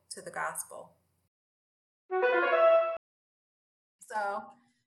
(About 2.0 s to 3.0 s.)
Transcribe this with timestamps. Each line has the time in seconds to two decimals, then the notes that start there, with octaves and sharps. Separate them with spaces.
2.10 F#4
2.20 B4
2.31 F4
2.41 C#5
2.52 E5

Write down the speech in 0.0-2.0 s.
to the gospel.